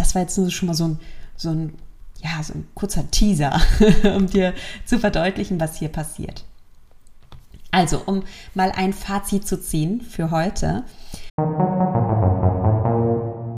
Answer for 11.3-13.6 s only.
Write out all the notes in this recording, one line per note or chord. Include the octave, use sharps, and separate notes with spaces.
D#3
F#3
F#3
A#2
A2
F#2
F#2
A2
A#2